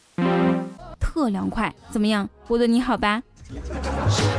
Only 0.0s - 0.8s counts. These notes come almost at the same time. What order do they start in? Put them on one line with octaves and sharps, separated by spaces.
F3 C4 G3